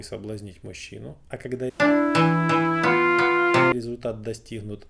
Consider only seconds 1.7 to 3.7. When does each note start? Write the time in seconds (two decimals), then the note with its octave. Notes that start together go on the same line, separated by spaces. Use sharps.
1.80 D4 E4
2.15 E3
2.49 E3
2.83 B3 F4
3.19 B3
3.54 C3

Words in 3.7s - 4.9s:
результат достигнут,